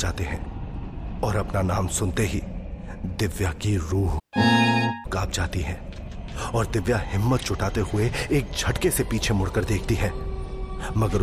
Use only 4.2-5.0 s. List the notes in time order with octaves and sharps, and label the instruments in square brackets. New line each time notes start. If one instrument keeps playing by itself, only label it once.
[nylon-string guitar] A#2 A3 C4 [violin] G#5 A#5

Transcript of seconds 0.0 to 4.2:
जाते हैं और अपना नाम सुनते ही दिव्या की रूह